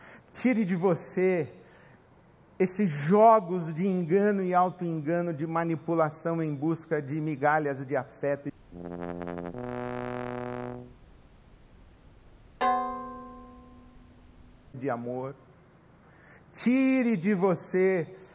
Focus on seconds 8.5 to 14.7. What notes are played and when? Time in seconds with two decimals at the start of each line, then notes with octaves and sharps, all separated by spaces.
8.72 F2
9.54 B2
12.61 B3 G#4 C5